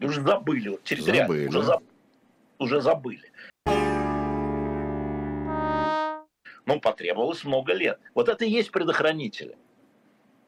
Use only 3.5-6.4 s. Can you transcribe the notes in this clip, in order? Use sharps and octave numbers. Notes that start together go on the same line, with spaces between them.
D2 G3 F4 G#4
D#4